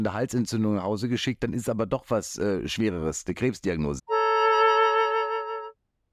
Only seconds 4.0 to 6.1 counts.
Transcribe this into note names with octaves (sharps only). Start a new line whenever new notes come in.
A4 C#5 A#5